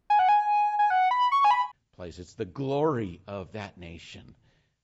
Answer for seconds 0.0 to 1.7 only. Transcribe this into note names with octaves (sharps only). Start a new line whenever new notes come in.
G#5
F#5
G#5
G#5
F#5
B5
C#6
G#5
B5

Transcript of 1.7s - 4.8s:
place. It's the glory of that nation.